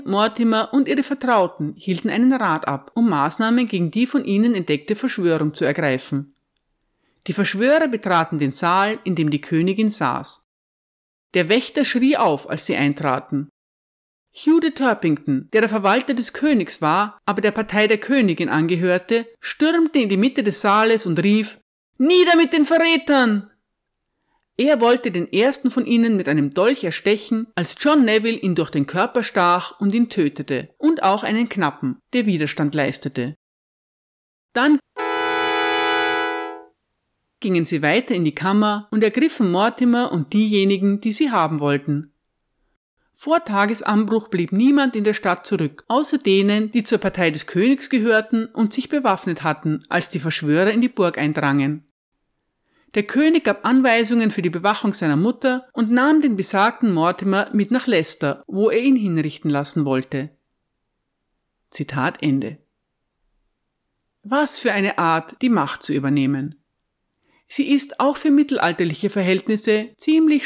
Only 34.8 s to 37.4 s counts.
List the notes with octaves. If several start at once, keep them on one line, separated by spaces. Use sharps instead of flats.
E4 G#4 A4 B4 F#5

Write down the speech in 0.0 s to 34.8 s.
Mortimer und ihre Vertrauten hielten einen Rat ab, um Maßnahmen gegen die von ihnen entdeckte Verschwörung zu ergreifen. Die Verschwörer betraten den Saal, in dem die Königin saß. Der Wächter schrie auf, als sie eintraten. Hugh de Turpington, der der Verwalter des Königs war, aber der Partei der Königin angehörte, stürmte in die Mitte des Saales und rief Nieder mit den Verrätern! Er wollte den ersten von ihnen mit einem Dolch erstechen, als John Neville ihn durch den Körper stach und ihn tötete, und auch einen Knappen, der Widerstand leistete. Dann